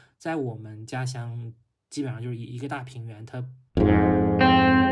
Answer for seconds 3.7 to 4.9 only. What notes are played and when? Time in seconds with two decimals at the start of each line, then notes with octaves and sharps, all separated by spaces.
3.77 F2 G#2
4.41 C4